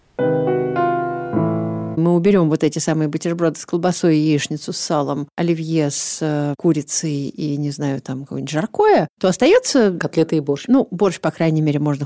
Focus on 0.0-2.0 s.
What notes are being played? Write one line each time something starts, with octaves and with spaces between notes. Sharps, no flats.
C3 D#3 B4
F#4
F4
A2 E3